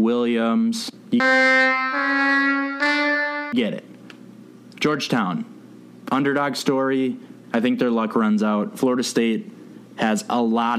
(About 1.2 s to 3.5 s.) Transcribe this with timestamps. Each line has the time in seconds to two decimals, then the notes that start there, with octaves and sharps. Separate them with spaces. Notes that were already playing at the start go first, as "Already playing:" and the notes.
Already playing: C4
1.93 C#4
2.81 D4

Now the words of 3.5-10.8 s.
get it. Georgetown, underdog story. I think their luck runs out. Florida State has a lot